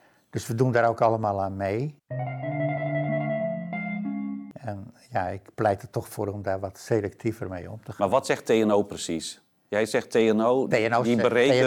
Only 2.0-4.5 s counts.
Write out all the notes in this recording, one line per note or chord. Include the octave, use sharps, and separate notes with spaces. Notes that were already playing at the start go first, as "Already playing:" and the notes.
C3 D#5
F#5
F5
D3 E5
F5
E5
F5
D3 E5
F5
E5
F5
A3 E5
F5
E5
F3
G#3 F5
C#4